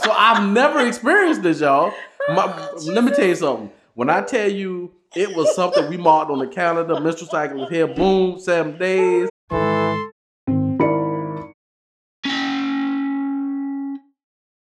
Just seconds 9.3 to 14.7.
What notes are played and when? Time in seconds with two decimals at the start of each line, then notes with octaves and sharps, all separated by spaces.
9.51 G#2 D#3 E3 A4 C6
10.47 G#2 D#3 C4
10.80 G#1 E4 A#4 D5 B5 C#7
12.25 C#4 G5